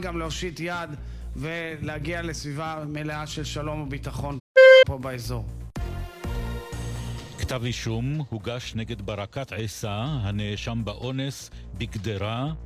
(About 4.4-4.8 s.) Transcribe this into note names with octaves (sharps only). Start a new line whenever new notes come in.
C5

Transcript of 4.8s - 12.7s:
פה באזור. כתב אישום הוגש נגד ברקת עיסא, הנאשם באונס בגדרה